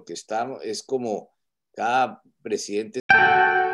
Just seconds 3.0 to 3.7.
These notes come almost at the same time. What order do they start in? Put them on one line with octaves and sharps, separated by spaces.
G5 A4 F#4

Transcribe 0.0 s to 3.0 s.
que está es como cada presidente